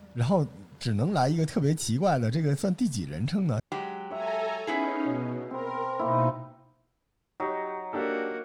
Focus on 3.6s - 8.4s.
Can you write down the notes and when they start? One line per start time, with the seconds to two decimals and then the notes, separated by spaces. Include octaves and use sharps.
3.72 F#3 G#3 G4
4.10 A4 C#5 E5 G#5 A#5
4.67 B3 C#4 D#4 E4 G#4
5.04 B2
5.51 C4 A#4 B4
5.99 B2 A#3 D#4 E4
7.40 F#3 D#4 G4
7.93 A#3 D4 F#4 G4 A4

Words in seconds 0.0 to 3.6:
然后只能来一个特别奇怪的，这个算第几人称呢？